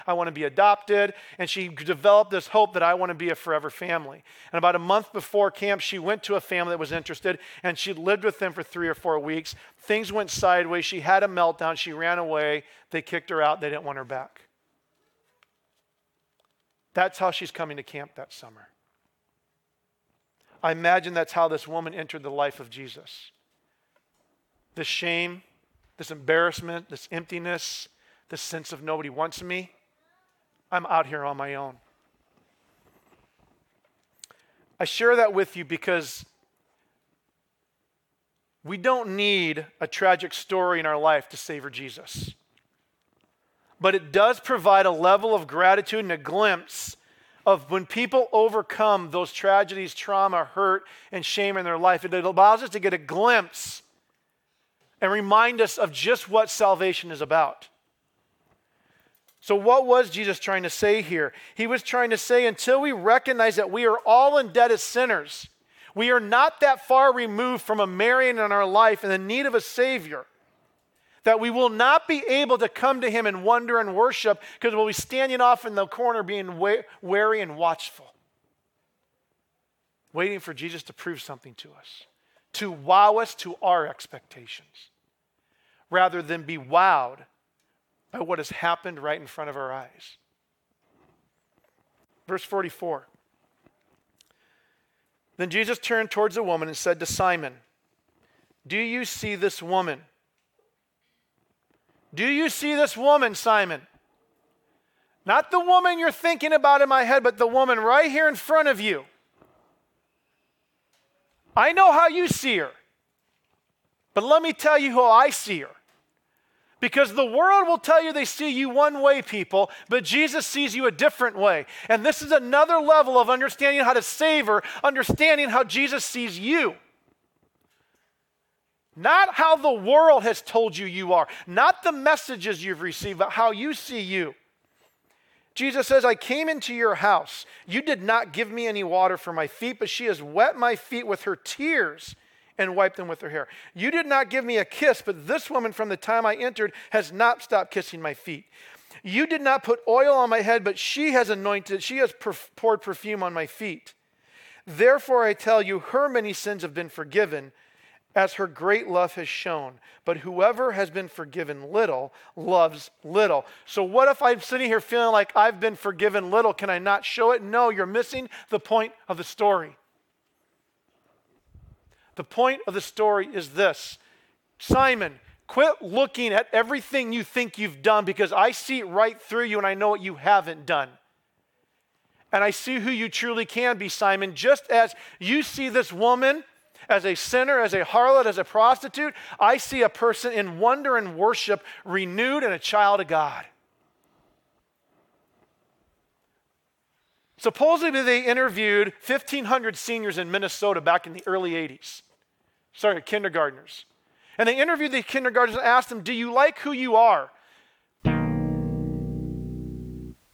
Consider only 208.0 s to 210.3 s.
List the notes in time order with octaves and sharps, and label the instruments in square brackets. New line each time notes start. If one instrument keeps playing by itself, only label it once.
[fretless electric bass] B1 D#3 A#3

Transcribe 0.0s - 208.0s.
I want to be adopted. And she developed this hope that I want to be a forever family. And about a month before camp, she went to a family that was interested and she lived with them for three or four weeks. Things went sideways. She had a meltdown. She ran away. They kicked her out. They didn't want her back. That's how she's coming to camp that summer. I imagine that's how this woman entered the life of Jesus. This shame, this embarrassment, this emptiness, this sense of nobody wants me. I'm out here on my own. I share that with you because we don't need a tragic story in our life to savor Jesus. But it does provide a level of gratitude and a glimpse of when people overcome those tragedies, trauma, hurt, and shame in their life, it allows us to get a glimpse and remind us of just what salvation is about. So, what was Jesus trying to say here? He was trying to say until we recognize that we are all in debt as sinners, we are not that far removed from a Marion in our life and the need of a Savior that we will not be able to come to him and wonder and worship because we'll be standing off in the corner being wary and watchful, waiting for Jesus to prove something to us, to wow us to our expectations, rather than be wowed by what has happened right in front of our eyes. Verse 44. Then Jesus turned towards the woman and said to Simon, Do you see this woman? Do you see this woman, Simon? Not the woman you're thinking about in my head, but the woman right here in front of you. I know how you see her, but let me tell you how I see her. Because the world will tell you they see you one way, people, but Jesus sees you a different way. And this is another level of understanding how to savor, understanding how Jesus sees you. Not how the world has told you you are, not the messages you've received, but how you see you. Jesus says, I came into your house. You did not give me any water for my feet, but she has wet my feet with her tears and wiped them with her hair. You did not give me a kiss, but this woman from the time I entered has not stopped kissing my feet. You did not put oil on my head, but she has anointed, she has poured perfume on my feet. Therefore, I tell you, her many sins have been forgiven as her great love has shown. But whoever has been forgiven little loves little. So, what if I'm sitting here feeling like I've been forgiven little? Can I not show it? No, you're missing the point of the story. The point of the story is this Simon, quit looking at everything you think you've done because I see right through you and I know what you haven't done. And I see who you truly can be, Simon, just as you see this woman as a sinner, as a harlot, as a prostitute, I see a person in wonder and worship, renewed and a child of God. Supposedly, they interviewed 1,500 seniors in Minnesota back in the early 80s. Sorry, kindergartners. And they interviewed the kindergartners and asked them, Do you like who you are?